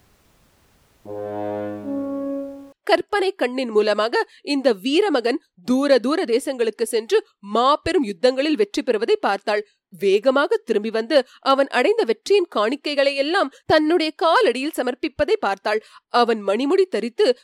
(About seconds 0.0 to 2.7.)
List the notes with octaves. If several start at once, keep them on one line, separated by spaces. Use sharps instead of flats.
G#2
C#4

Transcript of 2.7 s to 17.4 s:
கற்பனை கண்ணின் மூலமாக இந்த வீரமகன் தூர தூர தேசங்களுக்கு சென்று மாபெரும் யுத்தங்களில் வெற்றி பெறுவதை பார்த்தாள். வேகமாக திரும்பி வந்து அவன் அடைந்த வெற்றியின் காணிக்கைகளை எல்லாம் தன்னுடைய காலடியில் சமர்ப்பிப்பதை பார்த்தாள். அவன் மணிமுடி தரித்து